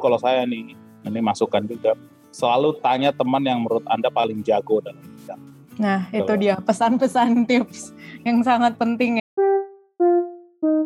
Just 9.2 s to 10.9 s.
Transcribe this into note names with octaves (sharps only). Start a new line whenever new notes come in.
G4
F4
D#4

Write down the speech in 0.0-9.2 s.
kalau saya nih ini masukan juga selalu tanya teman yang menurut Anda paling jago dalam bidang. Nah, itu dia pesan-pesan tips yang sangat penting